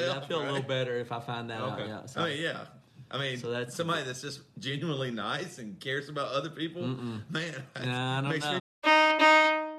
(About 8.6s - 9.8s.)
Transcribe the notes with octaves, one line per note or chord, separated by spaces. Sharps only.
D#4
D#4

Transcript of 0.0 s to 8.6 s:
myself, I feel a little better if I find that out. Yeah, so- I mean, yeah. I mean, So that's- somebody that's just genuinely nice and cares about other people. Man, Nah, I don't makes know.